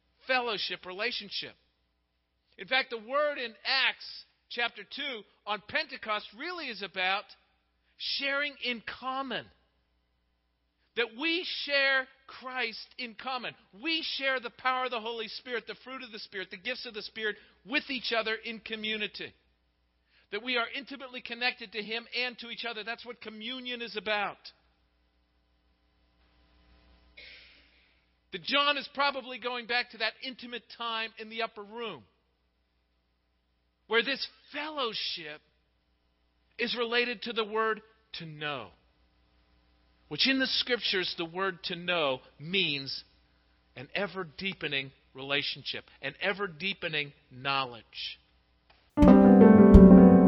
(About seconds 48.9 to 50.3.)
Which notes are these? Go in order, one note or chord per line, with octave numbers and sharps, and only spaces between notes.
F#3 D4
G3 C4
B3
A3
G3
F#3 G3
C4
B3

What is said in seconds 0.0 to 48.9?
fellowship, relationship. In fact, the word in Acts chapter 2 on Pentecost really is about sharing in common. That we share Christ in common. We share the power of the Holy Spirit, the fruit of the Spirit, the gifts of the Spirit with each other in community. That we are intimately connected to Him and to each other. That's what communion is about. That John is probably going back to that intimate time in the upper room where this fellowship is related to the word to know. Which in the scriptures, the word to know means an ever deepening relationship, an ever deepening knowledge,